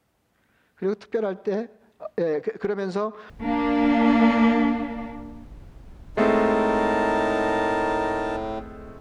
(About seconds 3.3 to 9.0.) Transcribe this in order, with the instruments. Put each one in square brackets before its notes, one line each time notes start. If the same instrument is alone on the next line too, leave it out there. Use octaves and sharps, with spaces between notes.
[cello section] A#3 D4
[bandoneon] A2 [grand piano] G#3 A3 C4 [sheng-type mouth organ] D#4 A#4 A5